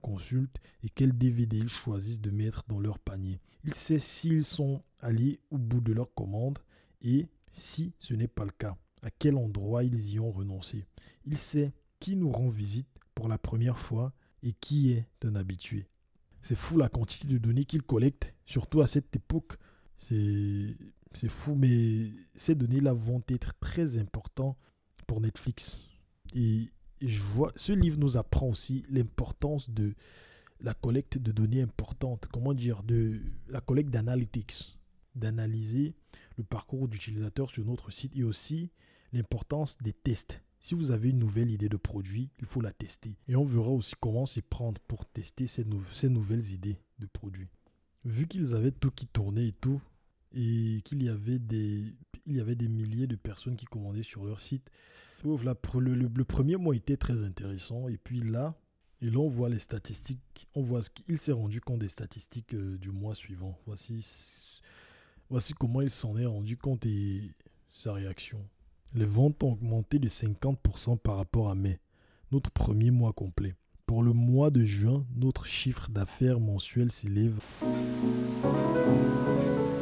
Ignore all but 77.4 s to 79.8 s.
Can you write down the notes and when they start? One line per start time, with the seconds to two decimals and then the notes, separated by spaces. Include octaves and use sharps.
77.61 B2 A3 D#4
78.02 B2 A3
78.43 C#2 B2 G#3 B3 C#4
78.54 D#4
78.64 E4
78.74 B4
78.84 C#2 B2 G#3 B3
79.25 E2 C#3 G#3 B4
79.36 C#5
79.46 B4
79.57 A4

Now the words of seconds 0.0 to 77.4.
consultent et quel DVD ils choisissent de mettre dans leur panier. Il sait s'ils sont allés au bout de leur commande et, si ce n'est pas le cas, à quel endroit ils y ont renoncé. Il sait qui nous rend visite pour la première fois et qui est un habitué. C'est fou la quantité de données qu'il collecte, surtout à cette époque. C'est fou, mais ces données-là vont être très importantes pour Netflix. Et je vois, ce livre nous apprend aussi l'importance de la collecte de données importantes, comment dire, de la collecte d'analytics, d'analyser le parcours d'utilisateur sur notre site et aussi l'importance des tests. Si vous avez une nouvelle idée de produit, il faut la tester. Et on verra aussi comment s'y prendre pour tester ces, nouvelles idées de produits. Vu qu'ils avaient tout qui tournait et tout, et qu'il y avait des y avait des milliers de personnes qui commandaient sur leur site. le, premier mois était très intéressant et puis là là on voit les statistiques, on voit ce qu'il s'est rendu compte des statistiques euh, du mois suivant. Voici voici comment il s'en est rendu compte et sa réaction. Les ventes ont augmenté de 50% par rapport à mai, notre premier mois complet. Pour le mois de juin, notre chiffre d'affaires mensuel s'élève